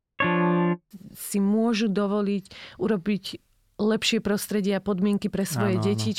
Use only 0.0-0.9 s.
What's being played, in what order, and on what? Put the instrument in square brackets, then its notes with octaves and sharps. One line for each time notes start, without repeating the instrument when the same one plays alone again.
[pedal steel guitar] F3 D4 C#5